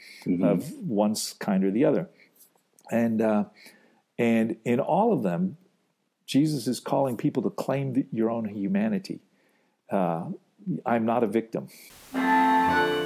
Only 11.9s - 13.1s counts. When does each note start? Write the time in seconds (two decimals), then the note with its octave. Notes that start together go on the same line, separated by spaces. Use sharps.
12.14 A3 C4 A5
12.64 F2 D3 F#5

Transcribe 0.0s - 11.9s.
mm-hmm. of one kind or the other, and uh, and in all of them, Jesus is calling people to claim the, your own humanity. Uh, I'm not a victim.